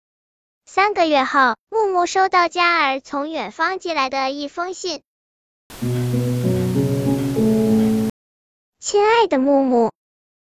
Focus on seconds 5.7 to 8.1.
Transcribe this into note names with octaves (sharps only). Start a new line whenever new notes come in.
B2
B3
F#2
C#3
C#4
A3
A2